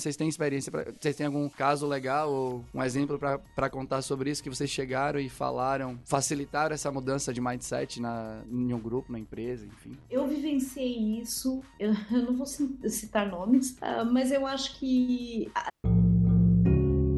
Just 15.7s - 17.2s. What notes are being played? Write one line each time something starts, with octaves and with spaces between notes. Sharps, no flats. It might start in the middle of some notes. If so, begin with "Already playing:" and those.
B1 A2 F3
B1 A2 F3
D2 C#3 G#3 C#4 F#4